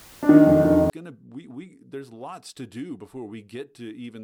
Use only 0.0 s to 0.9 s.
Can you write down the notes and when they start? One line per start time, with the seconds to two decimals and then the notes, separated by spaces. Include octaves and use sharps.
0.23 D4
0.29 D#3 D#4
0.47 F2
0.65 D#3